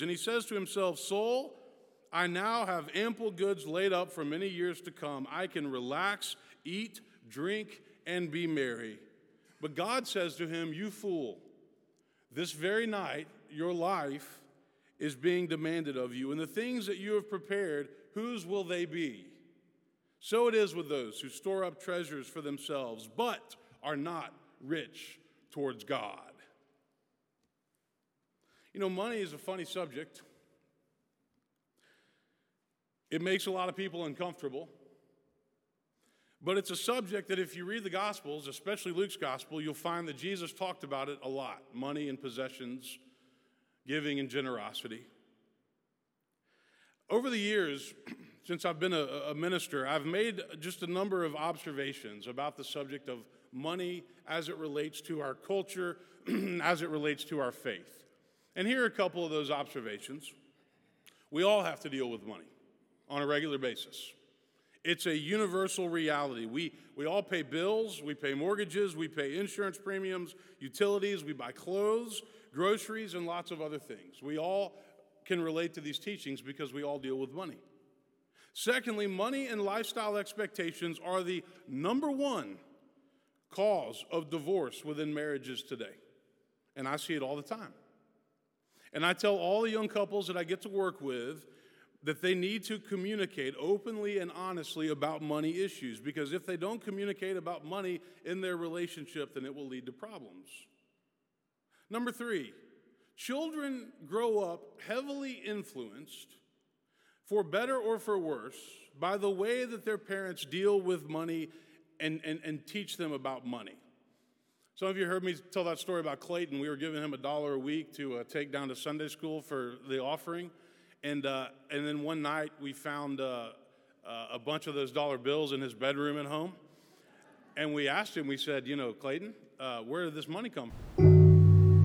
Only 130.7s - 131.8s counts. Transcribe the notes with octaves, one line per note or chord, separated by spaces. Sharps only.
G2 D#3 F#4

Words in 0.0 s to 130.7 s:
And he says to himself, Soul, I now have ample goods laid up for many years to come. I can relax, eat, drink, and be merry. But God says to him, You fool, this very night your life is being demanded of you, and the things that you have prepared, whose will they be? So it is with those who store up treasures for themselves, but are not rich towards God. You know, money is a funny subject. It makes a lot of people uncomfortable. But it's a subject that, if you read the Gospels, especially Luke's Gospel, you'll find that Jesus talked about it a lot money and possessions giving and generosity. Over the years, since I've been a, a, minister, I've made just a number of observations about the subject of money as it relates to our culture, as it relates to our faith. And here are a couple of those observations. We all have to deal with money on a regular basis. It's a universal reality. We, we all pay bills, we pay mortgages, we pay insurance premiums, utilities, we buy clothes, groceries, and lots of other things. We all can relate to these teachings because we all deal with money. Secondly, money and lifestyle expectations are the number one cause of divorce within marriages today. And I see it all the time. And I tell all the young couples that I get to work with that they need to communicate openly and honestly about money issues because if they don't communicate about money in their relationship, then it will lead to problems. Number three, children grow up heavily influenced, for better or for worse, by the way that their parents deal with money and, and, and teach them about money. Some of you heard me tell that story about Clayton. We were giving him a dollar a week to uh, take down to Sunday school for the offering. And, uh, and then one night we found uh, uh, a bunch of those dollar bills in his bedroom at home. And we asked him, we said, You know, Clayton, uh, where did this money come